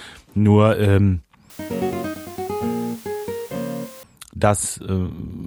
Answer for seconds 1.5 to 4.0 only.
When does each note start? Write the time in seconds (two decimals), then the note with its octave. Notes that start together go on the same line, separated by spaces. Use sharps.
1.59 D#4
1.70 C#3 F#3 A#3 A#4
1.82 F#4
1.93 F4
2.04 D#4
2.16 D#4
2.27 F4
2.38 F#4
2.49 G#4
2.61 A#2 F3 A#3
3.06 G#4
3.28 A#4
3.51 C#3 F3 A#3 C5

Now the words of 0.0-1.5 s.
Nur ähm,